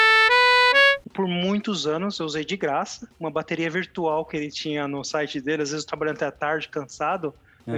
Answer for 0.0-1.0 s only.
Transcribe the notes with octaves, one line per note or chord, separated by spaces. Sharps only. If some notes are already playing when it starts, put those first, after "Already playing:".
Already playing: A4
B4
C#5